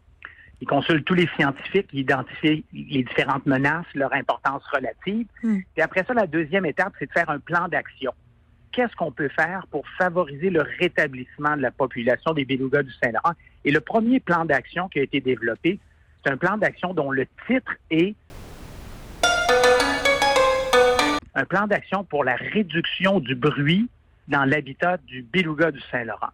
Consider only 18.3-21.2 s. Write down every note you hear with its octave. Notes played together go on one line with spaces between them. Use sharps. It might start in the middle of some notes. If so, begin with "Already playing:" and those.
F5
B3
B3
C#4
C#5
G#5
C5
B3
D3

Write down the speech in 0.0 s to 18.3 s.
Il consulte tous les scientifiques, il identifie les différentes menaces, leur importance relative. Hmm. Et après ça, la deuxième étape, c'est de faire un plan d'action. Qu'est-ce qu'on peut faire pour favoriser le rétablissement de la population des belugas du Saint-Laurent? Et le premier plan d'action qui a été développé, c'est un plan d'action dont le titre est